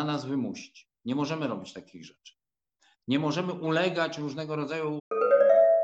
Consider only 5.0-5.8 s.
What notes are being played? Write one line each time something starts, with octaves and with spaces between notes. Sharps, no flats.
A4
B4
C#5
D5
E5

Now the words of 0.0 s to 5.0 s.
nas wymusić. Nie możemy robić takich rzeczy. Nie możemy ulegać różnego rodzaju